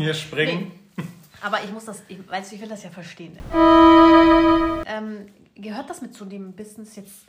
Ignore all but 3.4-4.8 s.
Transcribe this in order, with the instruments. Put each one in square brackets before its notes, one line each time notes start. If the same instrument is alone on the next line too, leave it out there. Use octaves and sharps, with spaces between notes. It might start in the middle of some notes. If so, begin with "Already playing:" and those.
[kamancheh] E4 D#5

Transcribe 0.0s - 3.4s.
hier sprengen. Aber ich muss das, ich, weißt du, ich will das ja verstehen.